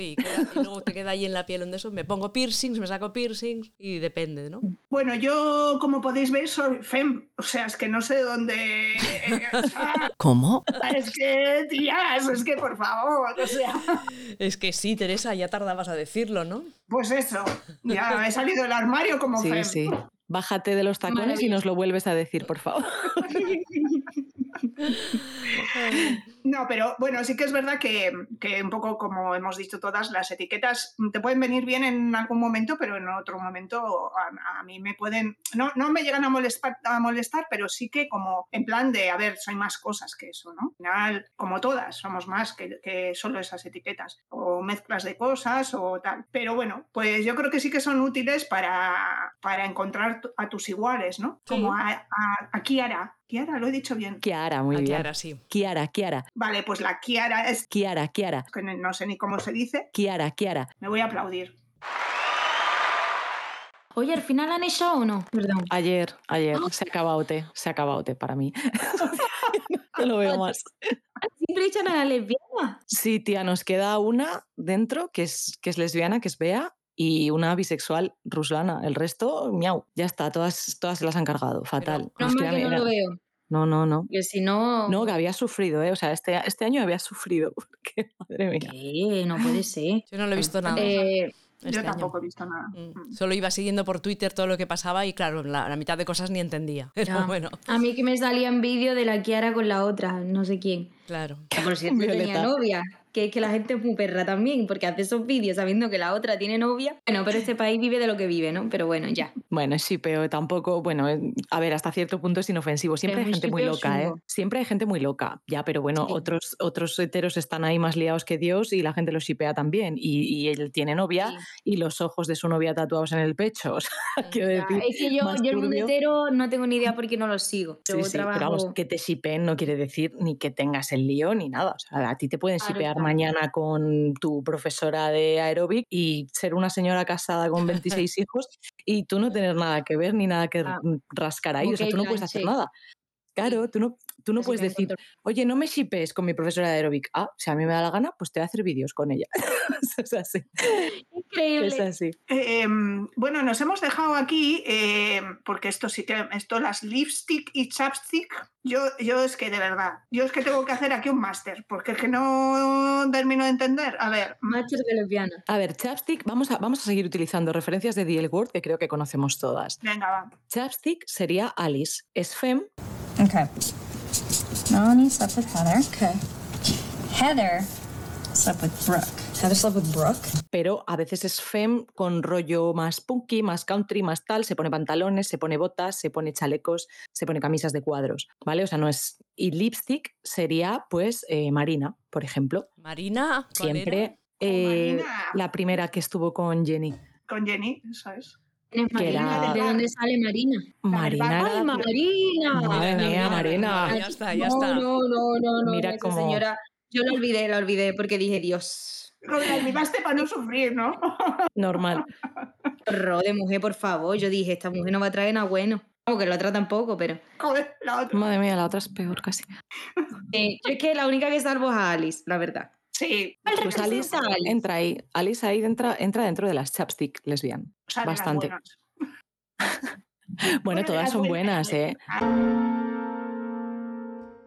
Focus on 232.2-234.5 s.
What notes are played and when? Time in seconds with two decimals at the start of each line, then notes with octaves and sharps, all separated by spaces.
232.21 A#3 C4 A4 A#4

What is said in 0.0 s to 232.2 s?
Sí, y luego te queda ahí en la piel donde eso. Me pongo piercings, me saco piercings y depende, ¿no? Bueno, yo, como podéis ver, soy fem. O sea, es que no sé dónde. ¿Cómo? Es que, tías, es que por favor, o sea. Es que sí, Teresa, ya tardabas a decirlo, ¿no? Pues eso, ya he salido del armario como sí, Sí, Bájate de los tacones y nos lo vuelves a decir, por favor. No, pero bueno, sí que es verdad que, un poco como hemos dicho todas, las etiquetas te pueden venir bien en algún momento, pero en otro momento a, mí me pueden, no, no me llegan a molestar, a molestar, pero sí que como en plan de, a ver, soy más cosas que eso, ¿no? Al final, como todas, somos más que, que solo esas etiquetas, o mezclas de cosas o tal. Pero bueno, pues yo creo que sí que son útiles para, para encontrar a tus iguales, ¿no? Como a, a, a Kiara, Kiara, lo he dicho bien. Kiara, muy bien. Kiara, sí. Kiara, Kiara. Vale, pues la Kiara es. Kiara, Kiara. Que no sé ni cómo se dice. Kiara, Kiara. Me voy a aplaudir. Oye, ¿al final han hecho o no? Perdón. Ayer, ayer. Ah. Se ha acabado té. Se ha acabado té para mí. no lo veo más. Siempre echan a la lesbiana. Sí, tía, nos queda una dentro que es, que es lesbiana, que es Bea, y una bisexual ruslana. El resto, miau, ya está, todas, todas se las han cargado, fatal. no, que no lo veo. No, no, no. Que si no. No, que había sufrido, ¿eh? O sea, este, este año había sufrido. Porque, madre mía. ¿Qué? No puede ser. Yo no lo he visto nada. Eh, este Yo tampoco he visto nada. Mm. Mm. Solo iba siguiendo por Twitter todo lo que pasaba y claro, la, mitad de cosas ni entendía. Pero bueno. A mí que me salía en vídeo de la Kiara con la otra, no sé quién. Claro. Por cierto, tenía novia que es que la gente es muy perra también, porque hace esos vídeos sabiendo que la otra tiene novia. Bueno, pero este país vive de lo que vive, ¿no? Pero bueno, ya. Bueno, sí, pero tampoco, bueno, eh, a ver, hasta cierto punto es inofensivo. Siempre hay gente muy loca, ¿eh? Siempre hay gente muy loca, ya, pero bueno, otros, otros heteros están ahí más liados que Dios y la gente los shipea también. Y, él tiene novia y los ojos de su novia tatuados en el pecho. O sea, quiero decir. Es que yo, yo el mundo hetero no tengo ni idea porque no lo sigo. Sí, sí, pero vamos, que te shipeen no quiere decir ni que tengas el lío ni nada. O sea, a ti te pueden shipear mañana con tu profesora de aeróbic y ser una señora casada con 26 hijos y tú no tener nada que ver ni nada que ah, rascar ahí. O sea, tú no puedes hacer nada. Claro, tú no, tú no puedes decir, oye, no me shipes con mi profesora de aeróbic. Ah, si a mí me da la gana, pues te voy a hacer vídeos con ella. es así. Increíble. Es así. Em, bueno, nos hemos dejado aquí, em, porque esto sí que, esto las lipstick y chapstick, yo, yo es que de verdad, yo es que tengo que hacer aquí un máster, porque es que no termino de entender. A ver. Máster de lesbiana. A ver, chapstick, vamos a, vamos a seguir utilizando referencias de DL Word que creo que conocemos todas. Venga, va. Chapstick sería Alice, es fem. Okay. Melanie slept with Heather. Okay. Heather slept with Brooke. Heather slept with Brooke. Pero a veces es fem con rollo más punky, más country, más tal. Se pone pantalones, se pone botas, se pone chalecos, se pone camisas de cuadros, ¿vale? O sea, no es... Y lipstick sería, pues, eh, Marina, por ejemplo. Marina. Siempre eh, la primera que estuvo con Jenny. Con Jenny, ¿De dónde sale Marina? Marina. ¡Ay, Marina! Madre mía, Marina. Ya está, ya está. No, no, no, no. Mira cómo... señora, yo la olvidé, la olvidé porque dije, Dios. Lo olvidaste para no sufrir, ¿no? Normal. Ro de mujer, por favor. Yo dije, esta mujer no va a traer nada bueno. Aunque la otra tampoco, pero. Joder, la otra. Madre mía, la otra es peor casi. yo es que la única que salvo es a Alice, la verdad. Sí. Pues Alice, entra ahí. Alice ahí entra, entra dentro de las chapstick lesbian. Bastante. bueno, todas son buenas, ¿eh?